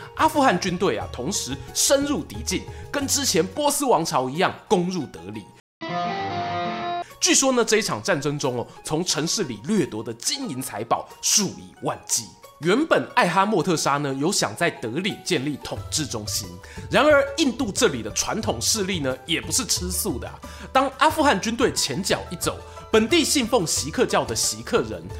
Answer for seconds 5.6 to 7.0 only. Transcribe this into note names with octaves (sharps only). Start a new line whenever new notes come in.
E4
F3 F4
A3
G4
G2
G2 F4
F3
A3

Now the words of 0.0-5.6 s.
阿富汗军队啊，同时深入敌境，跟之前波斯王朝一样攻入德里。